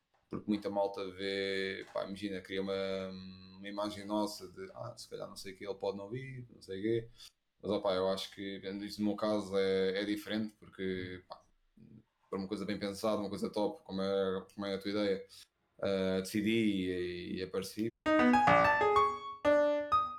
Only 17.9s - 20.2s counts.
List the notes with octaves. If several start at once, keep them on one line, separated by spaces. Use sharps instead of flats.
D#4
B3
G#5
A#1
A5
G#4
C#6
D4
D#6